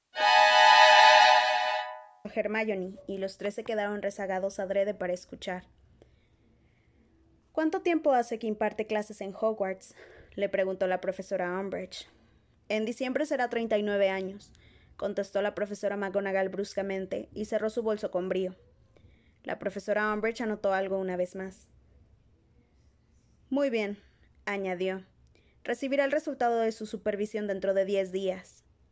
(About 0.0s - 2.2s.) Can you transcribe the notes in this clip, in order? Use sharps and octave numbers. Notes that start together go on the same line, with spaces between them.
D#5 F#5 G#5 A5 B5